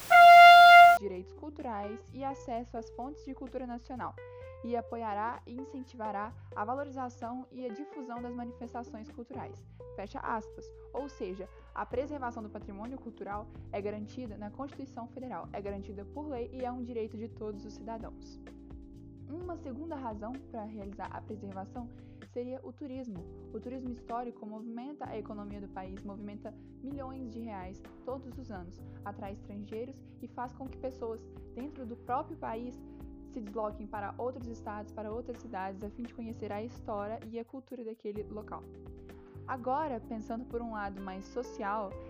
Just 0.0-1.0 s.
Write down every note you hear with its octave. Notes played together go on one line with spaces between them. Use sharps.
F5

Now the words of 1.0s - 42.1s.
direitos culturais e acesso às fontes de cultura nacional, e apoiará e incentivará a valorização e a difusão das manifestações culturais. Fecha aspas. Ou seja, a preservação do patrimônio cultural é garantida na Constituição Federal, é garantida por lei e é um direito de todos os cidadãos. Uma segunda razão para realizar a preservação seria o turismo. O turismo histórico movimenta a economia do país, movimenta milhões de reais todos os anos, atrai estrangeiros e faz com que pessoas dentro do próprio país se desloquem para outros estados, para outras cidades, a fim de conhecer a história e a cultura daquele local. Agora, pensando por um lado mais social,